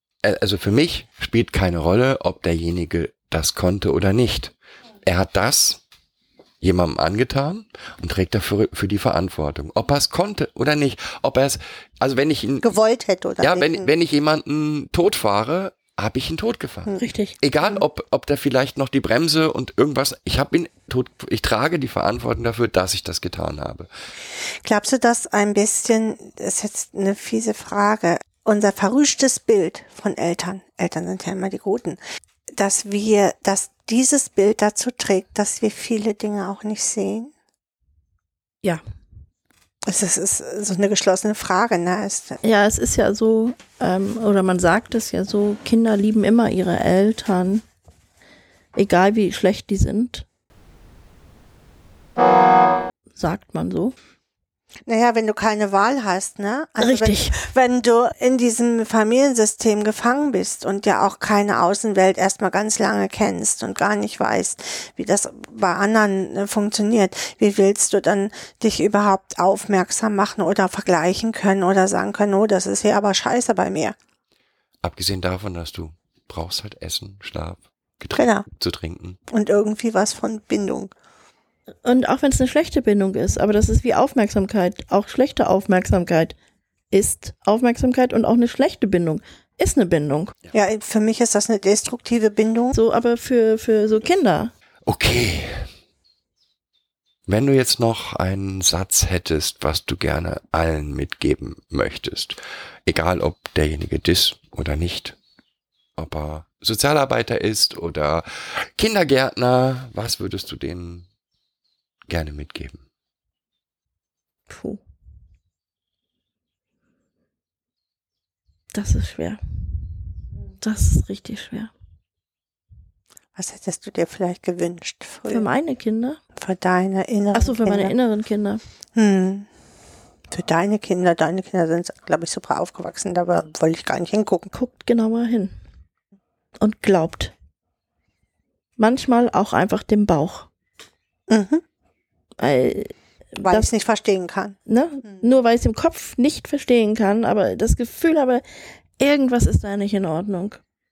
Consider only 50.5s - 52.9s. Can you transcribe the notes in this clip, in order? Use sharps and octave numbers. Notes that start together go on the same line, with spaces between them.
E3 F#3 A#3 B3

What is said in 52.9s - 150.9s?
sagt man so. Naja, wenn du keine Wahl hast, ne? Also Richtig. Wenn, wenn, du in diesem Familiensystem gefangen bist und ja auch keine Außenwelt erstmal ganz lange kennst und gar nicht weißt, wie das bei anderen äh, funktioniert, wie willst du dann dich überhaupt aufmerksam machen oder vergleichen können oder sagen können, oh, das ist hier aber scheiße bei mir? Abgesehen davon, dass du brauchst halt Essen, Schlaf, Getränke genau. zu trinken. Und irgendwie was von Bindung. Und auch wenn es eine schlechte Bindung ist, aber das ist wie Aufmerksamkeit. Auch schlechte Aufmerksamkeit ist Aufmerksamkeit und auch eine schlechte Bindung ist eine Bindung. Ja, für mich ist das eine destruktive Bindung. So, aber für, für so Kinder. Okay. Wenn du jetzt noch einen Satz hättest, was du gerne allen mitgeben möchtest, egal ob derjenige dis oder nicht, ob er Sozialarbeiter ist oder Kindergärtner, was würdest du denen gerne mitgeben? Puh. Das ist schwer. Das ist richtig schwer. Was hättest du dir vielleicht gewünscht früher? Für meine Kinder? Für deine inneren Ach so, für Kinder? meine inneren Kinder. Hm. Für deine Kinder, deine Kinder sind, glaube ich, super aufgewachsen, da wollte ich gar nicht hingucken. Guckt genauer hin. Und glaubt. Manchmal auch einfach dem Bauch. Mhm. Weil, Weil ich es nicht verstehen kann. ne? Nur weil ich es im Kopf nicht verstehen kann, aber das Gefühl habe, irgendwas ist da nicht in Ordnung.